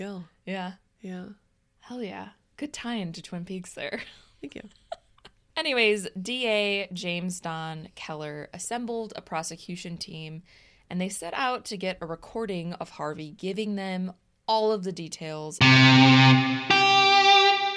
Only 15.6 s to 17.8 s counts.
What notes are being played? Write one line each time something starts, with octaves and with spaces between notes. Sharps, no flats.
C3
G4